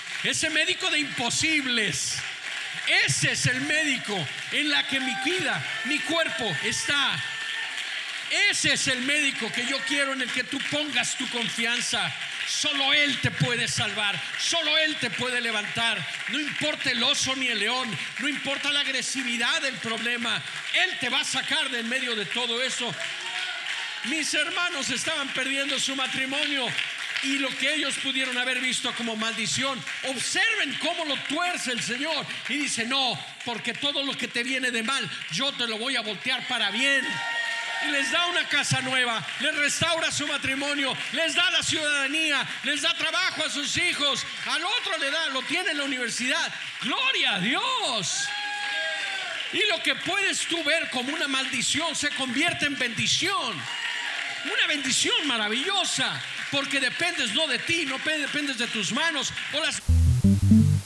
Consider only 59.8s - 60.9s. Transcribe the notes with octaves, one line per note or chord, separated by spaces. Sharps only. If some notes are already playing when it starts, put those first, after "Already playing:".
E2
B2
G2 G3
G2
A3
D3